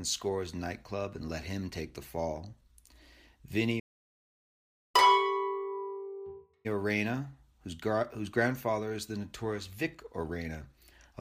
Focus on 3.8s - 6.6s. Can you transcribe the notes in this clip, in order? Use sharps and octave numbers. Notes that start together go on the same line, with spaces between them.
G4 A4 B5 C#6